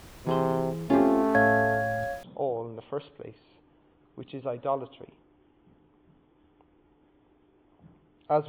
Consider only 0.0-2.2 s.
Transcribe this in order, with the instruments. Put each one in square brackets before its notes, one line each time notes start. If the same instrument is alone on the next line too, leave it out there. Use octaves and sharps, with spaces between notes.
[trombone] C3 [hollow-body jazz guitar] E3 G#4 C5
[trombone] A3 [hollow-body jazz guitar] C4 F4 [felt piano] C#4 G4
[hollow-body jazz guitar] A2 [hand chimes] C#5 F5 G#6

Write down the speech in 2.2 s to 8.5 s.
all in the first place, which is idolatry. As